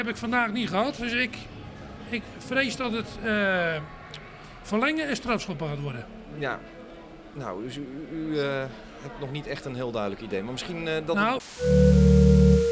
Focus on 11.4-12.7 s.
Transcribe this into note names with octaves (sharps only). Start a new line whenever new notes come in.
D2 D3 F#3 B4
A#4
A#4